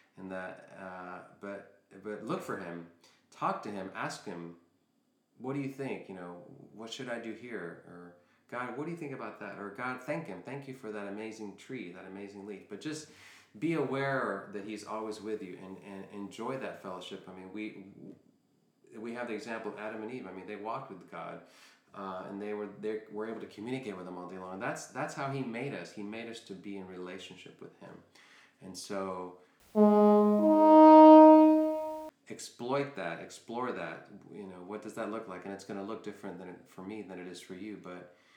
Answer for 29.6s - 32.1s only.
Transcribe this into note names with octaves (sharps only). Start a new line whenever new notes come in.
G#3
D#4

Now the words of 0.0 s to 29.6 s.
and that, uh, but but look for him, talk to him, ask him, what do you think? You know, what should I do here? Or God, what do you think about that? Or God, thank him, thank you for that amazing tree, that amazing leaf. But just be aware that he's always with you and, and enjoy that fellowship. I mean, we we have the example of Adam and Eve. I mean, they walked with God uh, and they were they were able to communicate with him all day long. That's that's how he made us. He made us to be in relationship with him, and so